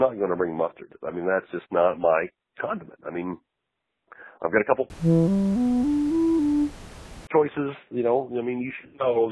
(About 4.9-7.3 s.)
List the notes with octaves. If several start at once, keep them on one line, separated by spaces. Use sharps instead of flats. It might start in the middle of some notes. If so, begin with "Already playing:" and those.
E3
G3
B3
D4
E4
D4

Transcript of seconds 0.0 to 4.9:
not going to bring mustard. I mean, that's just not my condiment. I mean, I've got a couple